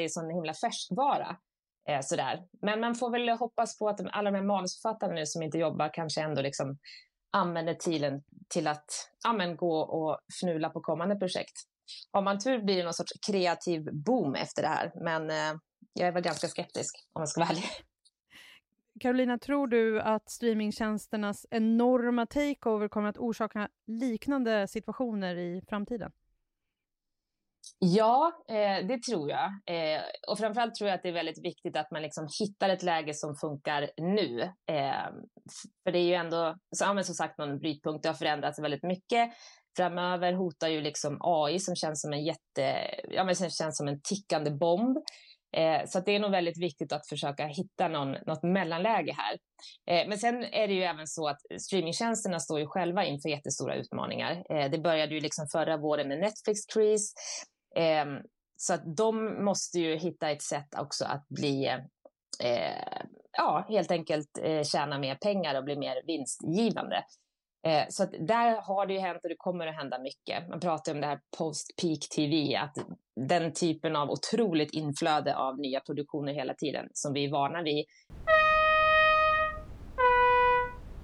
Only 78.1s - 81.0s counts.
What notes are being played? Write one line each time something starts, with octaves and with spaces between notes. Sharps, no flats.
D#5
B4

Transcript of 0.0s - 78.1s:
är sån himla färskvara. Eh, sådär. Men man får väl hoppas på att alla de här manusförfattarna nu som inte jobbar kanske ändå liksom använder tiden till att ja, gå och fnula på kommande projekt. Har man tur blir det någon sorts kreativ boom efter det här, men eh, jag är väl ganska skeptisk om jag ska vara ärlig. Carolina, tror du att streamingtjänsternas enorma takeover kommer att orsaka liknande situationer i framtiden? Ja, eh, det tror jag. Eh, och framförallt tror jag att det är väldigt viktigt att man liksom hittar ett läge som funkar nu. Eh, för det är ju ändå, så, ja, men som sagt, någon brytpunkt. Det har förändrats väldigt mycket. Framöver hotar ju liksom AI som känns som en jätte, ja men som känns som en tickande bomb. Eh, så det är nog väldigt viktigt att försöka hitta någon, något mellanläge här. Eh, men sen är det ju även så att streamingtjänsterna står ju själva inför jättestora utmaningar. Eh, det började ju liksom förra våren med Netflix-kris. Ehm, så att de måste ju hitta ett sätt också att bli, eh, ja, helt enkelt eh, tjäna mer pengar och bli mer vinstgivande. Eh, så att där har det ju hänt och det kommer att hända mycket. Man pratar om det här post-peak TV, att den typen av otroligt inflöde av nya produktioner hela tiden som vi är vana vid,